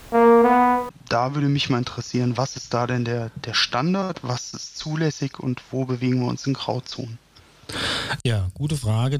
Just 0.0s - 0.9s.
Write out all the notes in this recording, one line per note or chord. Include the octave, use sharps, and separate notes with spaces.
A#3
B3